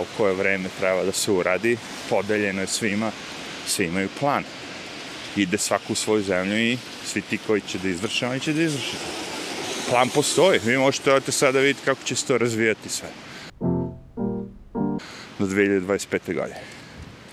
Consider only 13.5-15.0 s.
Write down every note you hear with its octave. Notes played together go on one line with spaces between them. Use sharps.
F2 C3 F3 A#3
A#2 G3 A#3
D3 G3 A#3